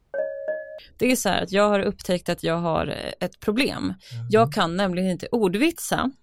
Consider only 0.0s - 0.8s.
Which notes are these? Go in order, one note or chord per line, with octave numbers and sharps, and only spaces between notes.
C#5
D#5
D#5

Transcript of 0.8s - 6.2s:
Det är så här att jag har upptäckt att jag har eh, ett problem. Jag kan nämligen inte ordvitsa.